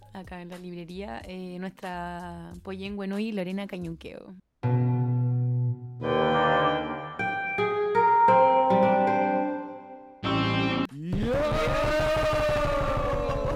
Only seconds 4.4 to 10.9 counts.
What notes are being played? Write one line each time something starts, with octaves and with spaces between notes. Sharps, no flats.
B2
D#2 D3 B4 G5
D3 A#3 D4
G5
G#4
A#4
C4
G3
D4
C5
A1 G3 C4 C#4 C#6 E6